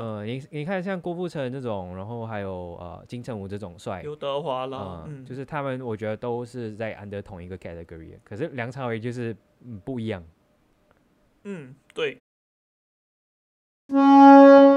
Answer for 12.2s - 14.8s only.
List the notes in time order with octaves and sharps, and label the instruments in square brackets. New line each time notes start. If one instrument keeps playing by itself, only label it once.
[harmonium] C#4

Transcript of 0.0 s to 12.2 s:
呃，你你看像郭富城这种，然后还有呃金城武这种帅，刘德华啦啊，，嗯，就是他们我觉得都是在 under 同一个 category，可是梁朝伟就是嗯不一样，嗯，对。